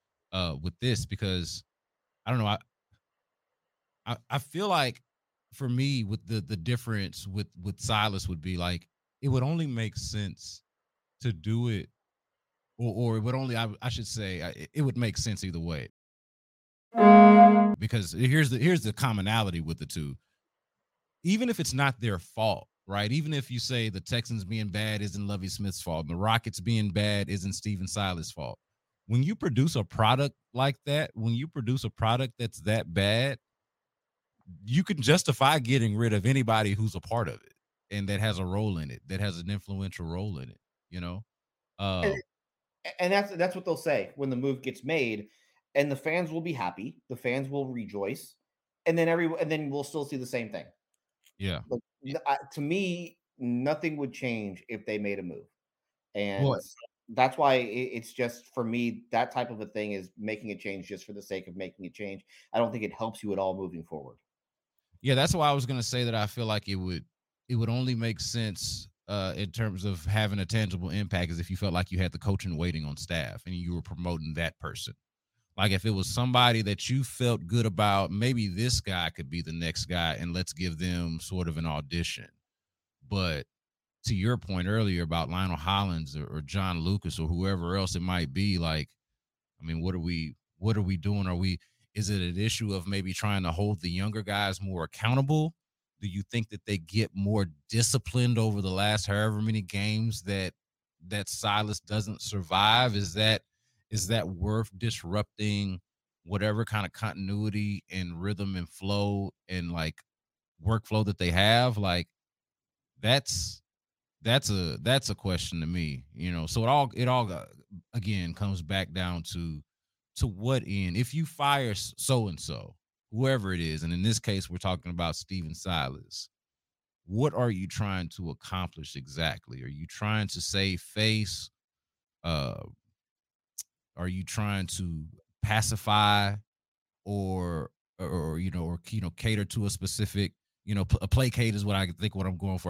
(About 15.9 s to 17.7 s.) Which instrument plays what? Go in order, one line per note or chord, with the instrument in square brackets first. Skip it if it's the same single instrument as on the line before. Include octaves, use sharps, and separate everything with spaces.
[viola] G#3 A#3 [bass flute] F5